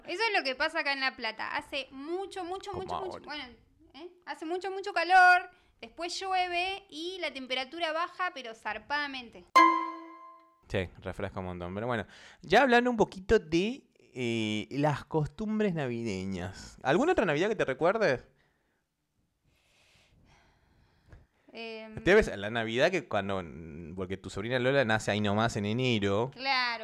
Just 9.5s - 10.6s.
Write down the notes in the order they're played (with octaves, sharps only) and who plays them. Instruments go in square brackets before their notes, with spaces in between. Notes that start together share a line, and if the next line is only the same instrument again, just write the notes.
[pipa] E4 C6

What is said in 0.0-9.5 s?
Eso es lo que pasa acá en La Plata. Hace mucho, mucho, Como mucho, mucho. Bueno, ¿eh? hace mucho, mucho calor. Después llueve y la temperatura baja, pero zarpadamente.